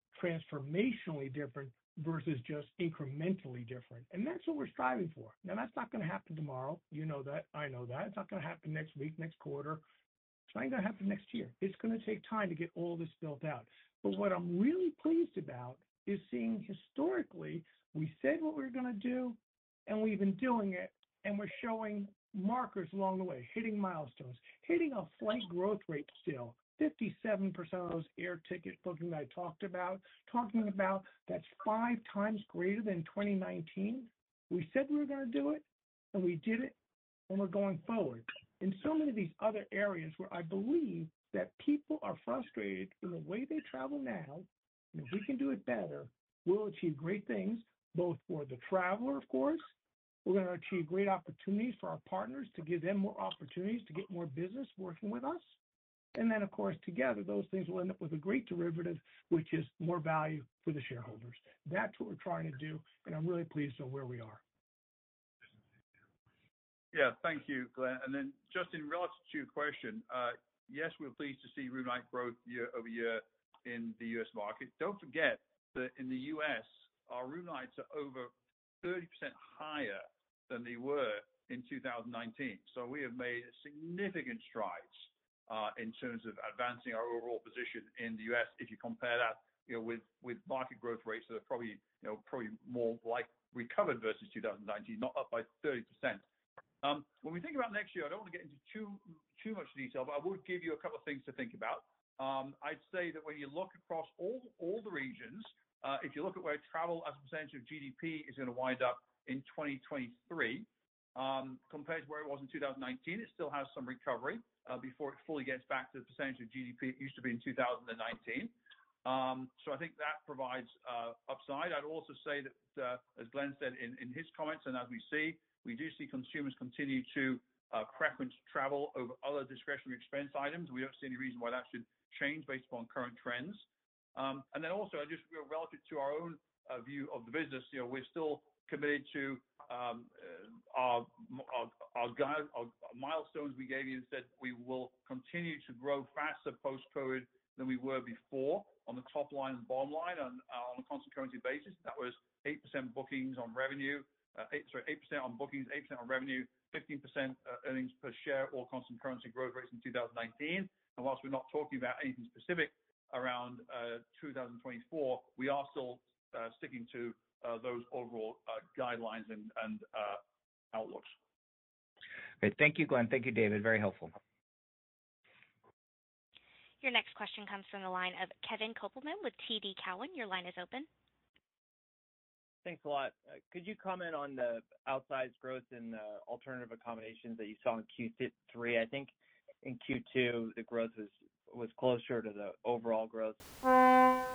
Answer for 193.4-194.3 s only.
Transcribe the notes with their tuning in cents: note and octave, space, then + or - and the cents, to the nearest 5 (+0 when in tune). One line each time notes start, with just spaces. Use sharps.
C4 -40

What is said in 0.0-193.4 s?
transformationally different versus just incrementally different. And that's what we're striving for. Now, that's not going to happen tomorrow. You know that. I know that. It's not going to happen next week, next quarter. It's not going to happen next year. It's going to take time to get all this built out. But what I'm really pleased about is seeing historically, we said what we were going to do, and we've been doing it, and we're showing markers along the way, hitting milestones, hitting a flight growth rate still. 57% of those air ticket bookings that I talked about, talking about that's five times greater than 2019. We said we were going to do it, and we did it, and we're going forward. In so many of these other areas where I believe that people are frustrated in the way they travel now, and if we can do it better, we'll achieve great things, both for the traveler, of course. We're going to achieve great opportunities for our partners to give them more opportunities to get more business working with us. And then, of course, together, those things will end up with a great derivative, which is more value for the shareholders. That's what we're trying to do, and I'm really pleased with where we are. Yeah, thank you, Glenn. And then just in relation to your question, uh, yes, we're pleased to see room night growth year-over-year in the U.S. market. Don't forget that in the U.S., our room nights are over 30% higher than they were in 2019. So we have made significant strides uh, in terms of advancing our overall position in the U.S. if you compare that with with market growth rates that are probably you know, probably more like recovered versus 2019, not up by 30%. Um, when we think about next year, I don't want to get into too much detail, but I would give you a couple of things to think about. Um, I'd say that when you look across all the regions, uh, if you look at where travel as a percentage of GDP is going to wind up in 2023 um, compared to where it was in 2019, it still has some recovery uh, before it fully gets back to the percentage of GDP it used to be in 2019. So I think that provides uh, upside. I'd also say that, as Glenn said in his comments and as we see, we do see consumers continue to uh preference travel over other discretionary expense items. We don't see any reason why that should change based upon current trends. Um, and then also, just relative to our own uh, view of the business, you know, we're still committed to um, uh, our our milestones we gave you and said we will continue to grow faster post-COVID than we were before on the top line and bottom line on uh, a constant currency basis. That was 8% bookings on revenue, Uh, sorry, 8% on bookings, 8% on revenue, 15% uh, earnings per share, all constant currency growth rates in 2019. And while we're not talking about anything specific around uh, 2024, we are still sticking to those overall guidelines and outlooks. Great. Thank you, Glenn. Thank you, David. Very helpful. Your next question comes from the line of Kevin Kopelman with TD Cowen. Your line is open. Thanks a lot. Uh, could you comment on the outsized growth in the alternative accommodations that you saw in Q3? I think in Q2, the growth was closer to the overall growth.